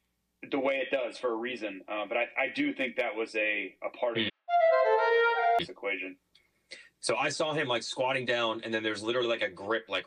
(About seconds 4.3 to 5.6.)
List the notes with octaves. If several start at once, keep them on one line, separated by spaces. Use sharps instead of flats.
F5
E5
C5
A4
A#4
G5
F5